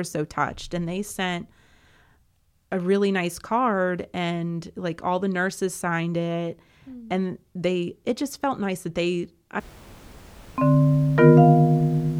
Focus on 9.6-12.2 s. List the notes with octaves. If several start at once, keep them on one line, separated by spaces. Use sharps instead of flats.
D3 C4
D#3 B3 F4 A#4
F5